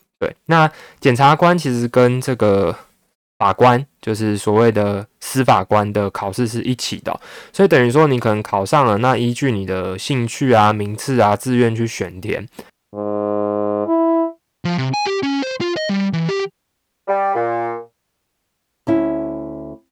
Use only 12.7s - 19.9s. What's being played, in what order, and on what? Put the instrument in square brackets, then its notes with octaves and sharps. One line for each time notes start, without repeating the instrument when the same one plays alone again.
[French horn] G#2
E4
[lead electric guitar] F3
C3
G#5
G4
C#4
C5
F4
D#5
G3
E3
G4
[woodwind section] G3
A#2
[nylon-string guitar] D2 C#4 E4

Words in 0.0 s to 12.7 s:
对，那检察官其实跟这个。法官就是所谓的司法官的考试是一起的，所以等于说你可能考上了，那依据你的兴趣啊、名次啊、志愿去选填，